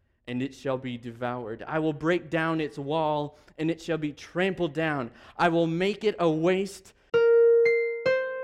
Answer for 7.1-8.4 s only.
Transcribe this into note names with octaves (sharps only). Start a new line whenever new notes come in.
A#4
C7
C5